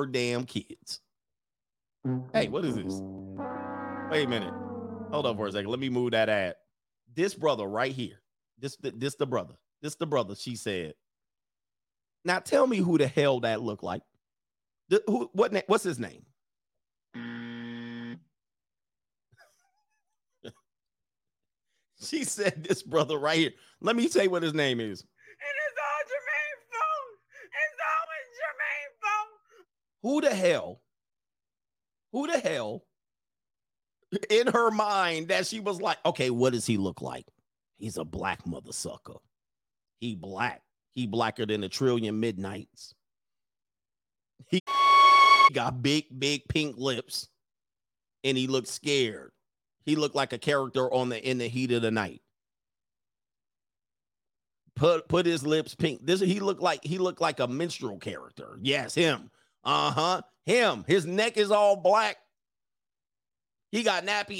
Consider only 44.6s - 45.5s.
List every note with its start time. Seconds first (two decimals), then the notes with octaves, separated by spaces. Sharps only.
44.74 C#6